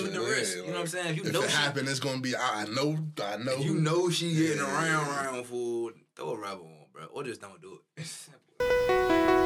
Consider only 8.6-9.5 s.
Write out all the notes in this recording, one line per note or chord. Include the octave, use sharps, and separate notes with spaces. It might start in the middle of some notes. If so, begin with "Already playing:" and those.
Already playing: B4
B4
F#4
E4
F#4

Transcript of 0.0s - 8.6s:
limit the risk. Yeah, You know what I'm saying. If you If know it she, happen, it's gonna be. I know. I know. you know she getting around around round food, throw a rubber on, bro, or just don't do it.